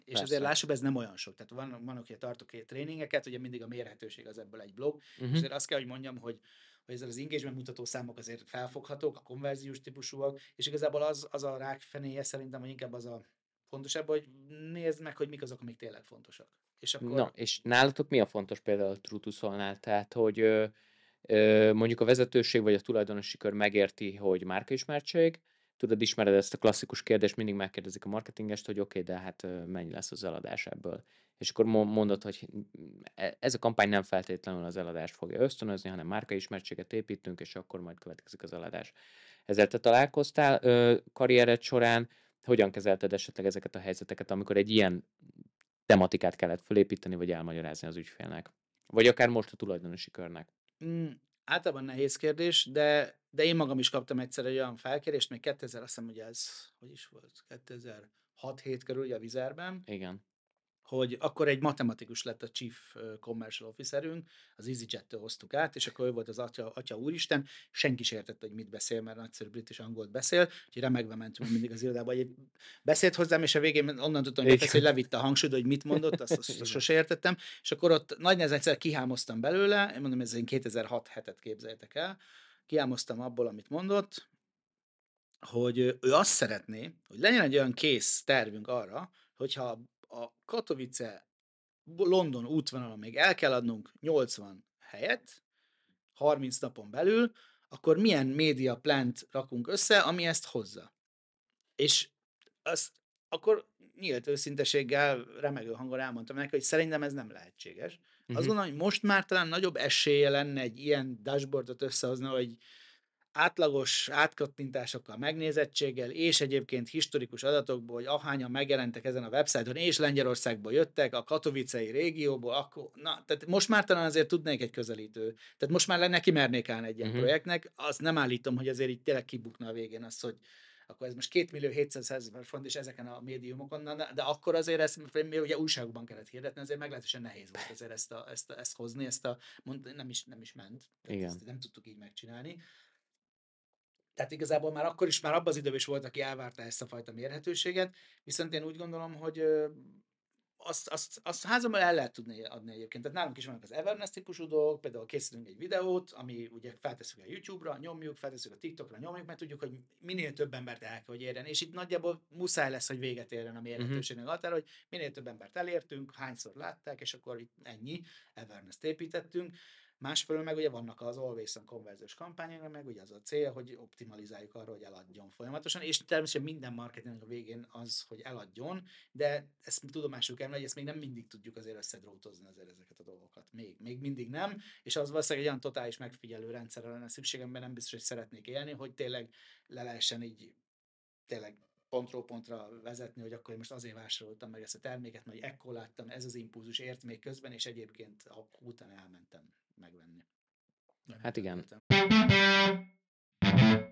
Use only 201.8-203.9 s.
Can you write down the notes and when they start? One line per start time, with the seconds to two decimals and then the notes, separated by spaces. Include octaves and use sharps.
201.91 G3
202.11 A3
202.30 G3
203.44 G2
203.58 C3
203.63 A2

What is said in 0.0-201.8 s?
És Persze. azért lássuk, ez nem olyan sok. Tehát van, van hogy tartok tréningeket, ugye mindig a mérhetőség az ebből egy blog, uh-huh. és azért azt kell, hogy mondjam, hogy, hogy ezzel az engagement mutató számok azért felfoghatók, a konverziós típusúak, és igazából az, az a rák fenéje szerintem, hogy inkább az a fontosabb, hogy nézd meg, hogy mik azok, amik tényleg fontosak. És akkor... Na, és nálatok mi a fontos például a Trutusolnál? Tehát, hogy ö, ö, mondjuk a vezetőség vagy a tulajdonosi kör megérti, hogy márkaismertség, tudod, ismered ezt a klasszikus kérdést, mindig megkérdezik a marketingest, hogy oké, okay, de hát mennyi lesz az eladás ebből. És akkor mondod, hogy e, ez a kampány nem feltétlenül az eladást fogja ösztönözni, hanem márkaismertséget építünk, és akkor majd következik az eladás. Ezzel te találkoztál karriered során, hogyan kezelted esetleg ezeket a helyzeteket, amikor egy ilyen tematikát kellett felépíteni, vagy elmagyarázni az ügyfélnek? Vagy akár most a tulajdonosi körnek? Általában nehéz kérdés, de, de én magam is kaptam egyszer egy olyan felkérést, még 2000, azt hiszem, hogy ez, hogy is volt, 2006-7 körül ugye a vizerben. Igen hogy akkor egy matematikus lett a Chief Commercial Officerünk, az EasyJet-től hoztuk át, és akkor ő volt az atya, atya úristen, senki sem értette, hogy mit beszél, mert nagyszerű brit és angolt beszél, úgyhogy remegve mentünk mindig az irodába, hogy beszélt hozzám, és a végén onnan tudtam, hogy, hogy levitte a hangsúlyt, hogy mit mondott, azt, azt, azt sose értettem, és akkor ott nagy nehezen egyszer kihámoztam belőle, én mondom, ez én 2006 hetet képzeljétek el, kihámoztam abból, amit mondott, hogy ő azt szeretné, hogy legyen egy olyan kész tervünk arra, hogyha a Katowice London útvonalon még el kell adnunk 80 helyet, 30 napon belül, akkor milyen média plant rakunk össze, ami ezt hozza. És azt akkor nyílt őszinteséggel, remegő hangon elmondtam neki, hogy szerintem ez nem lehetséges. Uh-huh. Azt mhm. gondolom, hogy most már talán nagyobb esélye lenne egy ilyen dashboardot összehozni, hogy átlagos átkattintásokkal, megnézettséggel, és egyébként historikus adatokból, hogy ahányan megjelentek ezen a websájton, és Lengyelországból jöttek, a katovicei régióból, akkor, na, tehát most már talán azért tudnék egy közelítő. Tehát most már neki mernék állni egy ilyen uh-huh. projektnek, azt nem állítom, hogy azért így tényleg kibukna a végén az, hogy akkor ez most 2 millió 700 ezer font, és ezeken a médiumokon, de akkor azért ezt mi ugye újságban kellett hirdetni, azért meglehetősen nehéz volt azért ezt, a, ezt, a, ezt hozni, ezt a, mond, nem, is, nem is ment. Igen. Ezt nem tudtuk így megcsinálni. Tehát igazából már akkor is, már abban az időben is volt, aki elvárta ezt a fajta mérhetőséget, viszont én úgy gondolom, hogy azt, azt, azt házamban el lehet tudni adni egyébként. Tehát nálunk is vannak az Everness típusú dolgok, például készítünk egy videót, ami ugye feltesszük a YouTube-ra, nyomjuk, feltesszük a TikTokra, nyomjuk, mert tudjuk, hogy minél több embert el kell, hogy érjen. És itt nagyjából muszáj lesz, hogy véget érjen a mérhetőségnek uh-huh. határa, hogy minél több embert elértünk, hányszor látták, és akkor itt ennyi Everness-t építettünk. Másfelől meg ugye vannak az Always on konverziós kampányok, meg ugye az a cél, hogy optimalizáljuk arra, hogy eladjon folyamatosan, és természetesen minden marketing a végén az, hogy eladjon, de ezt tudomásul kell, hogy ezt még nem mindig tudjuk azért összedrótozni azért ezeket a dolgokat. Még, még mindig nem, és az valószínűleg egy olyan totális megfigyelő rendszerre lenne szükségem, mert nem biztos, hogy szeretnék élni, hogy tényleg le lehessen így tényleg pontról pontra vezetni, hogy akkor én most azért vásároltam meg ezt a terméket, mert ekkor láttam, ez az impulzus ért még közben, és egyébként utána elmentem megvenni. Nem hát igen, értem.